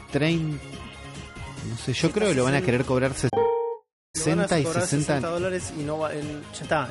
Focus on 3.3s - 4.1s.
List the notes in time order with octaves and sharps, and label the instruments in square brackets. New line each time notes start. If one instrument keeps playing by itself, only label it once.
[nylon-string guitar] G5
A#4
A4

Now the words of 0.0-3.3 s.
¿30? No sé, yo Sí, creo que lo van a 60, querer cobrar Lo van a